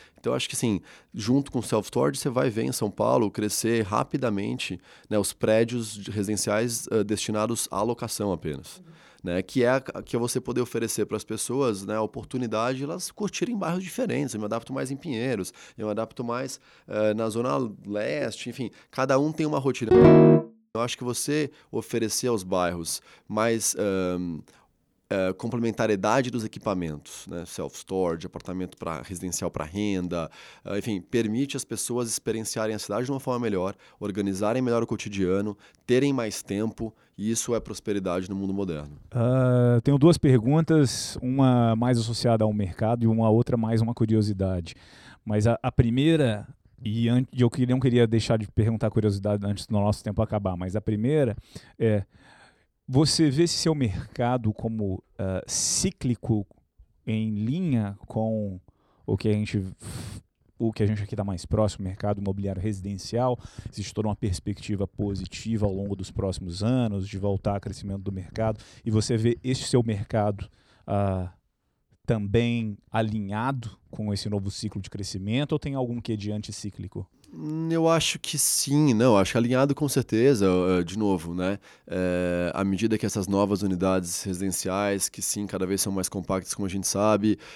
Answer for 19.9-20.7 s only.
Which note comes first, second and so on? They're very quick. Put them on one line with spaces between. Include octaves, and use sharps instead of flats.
F#4 A#3 C#4 D#3 E4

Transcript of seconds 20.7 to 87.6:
Eu acho que você oferecer aos bairros mais. Um, Uh, complementariedade dos equipamentos, né? self-storage, apartamento para residencial para renda, uh, enfim, permite as pessoas experienciarem a cidade de uma forma melhor, organizarem melhor o cotidiano, terem mais tempo, e isso é prosperidade no mundo moderno. Uh, tenho duas perguntas, uma mais associada ao mercado e uma outra mais uma curiosidade. Mas a, a primeira, e eu não queria deixar de perguntar a curiosidade antes do nosso tempo acabar, mas a primeira é você vê seu mercado como uh, cíclico em linha com o que a gente o que a gente aqui está mais próximo, mercado imobiliário residencial, existe toda uma perspectiva positiva ao longo dos próximos anos de voltar ao crescimento do mercado e você vê este seu mercado uh, também alinhado com esse novo ciclo de crescimento ou tem algum que de anticíclico? Eu acho que sim, não, acho alinhado com certeza, eh, de novo, né? É, à medida que essas novas unidades residenciais, que sim, cada vez são mais compactas, como a gente sabe,